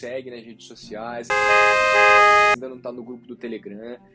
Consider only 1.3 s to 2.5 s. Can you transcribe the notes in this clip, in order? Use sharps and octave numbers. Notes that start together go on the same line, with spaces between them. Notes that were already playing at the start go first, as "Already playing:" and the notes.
Already playing: G#4 C5
D#5
G#4